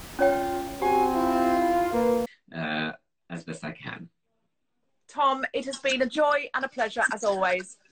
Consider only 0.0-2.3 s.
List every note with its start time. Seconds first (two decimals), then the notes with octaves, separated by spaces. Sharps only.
0.19 C#4 F4 C#5 G5
0.82 C4 F#4 G4 G#5
1.15 E4 F4
1.93 A#3 B4